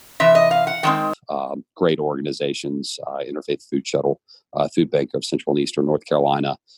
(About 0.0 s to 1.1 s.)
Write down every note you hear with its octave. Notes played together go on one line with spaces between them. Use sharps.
C3 E3 E5
D#5
F5
F#5
D#3 G#3 C4 G5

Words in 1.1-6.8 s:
um, great organizations uh, interfaith food shuttle uh, food bank of central and eastern north carolina